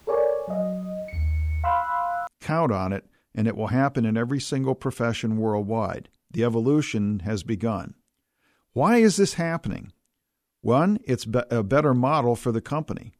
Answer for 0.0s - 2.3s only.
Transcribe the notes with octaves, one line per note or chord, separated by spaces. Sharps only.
A4 A#4 C#5 D5 G#5
F#3 D#5
D#2 C#7
F5 B5 C6 E6 F#6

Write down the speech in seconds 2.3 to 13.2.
Count on it, and it will happen in every single profession worldwide. The evolution has begun. Why is this happening? One, it's a better model for the company.